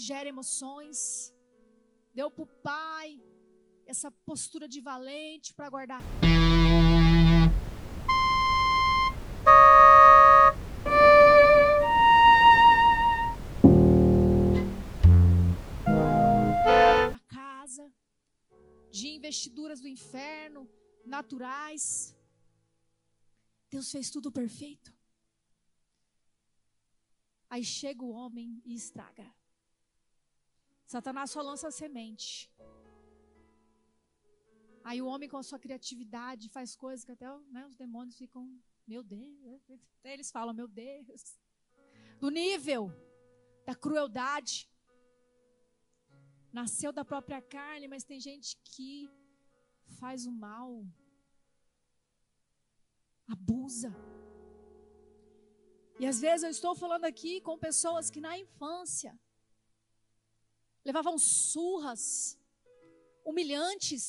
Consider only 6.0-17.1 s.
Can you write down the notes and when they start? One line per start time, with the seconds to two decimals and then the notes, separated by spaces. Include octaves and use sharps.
6.23 F1 E3
8.09 C6
9.47 C#5 D#5
10.89 D5
11.85 A#5
13.64 D#1
15.03 F2
15.86 B2 D#3 G#3 F5
16.67 B3 A4 C5 F6 A6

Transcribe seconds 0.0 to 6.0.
gera emoções. Deu para o pai essa postura de valente para guardar